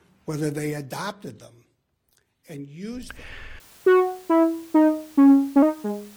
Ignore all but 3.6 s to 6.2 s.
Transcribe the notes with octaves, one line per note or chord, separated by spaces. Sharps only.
F#4
E4
D#4
C#4
C#4
D#4
G#3